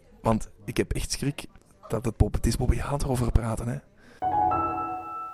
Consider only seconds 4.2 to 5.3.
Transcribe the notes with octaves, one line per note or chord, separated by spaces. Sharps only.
F#5
G#5
F#5
E6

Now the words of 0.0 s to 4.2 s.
want ik heb echt schrik dat het, Bob, het is Bobby Haaland erover praten. Hè.